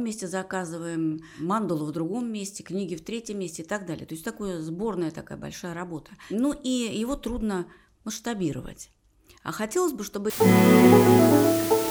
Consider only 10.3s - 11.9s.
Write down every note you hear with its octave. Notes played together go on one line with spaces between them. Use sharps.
A2 F#3 B3 A4
F#4
G#4
F#4
E4
D4
E4
A4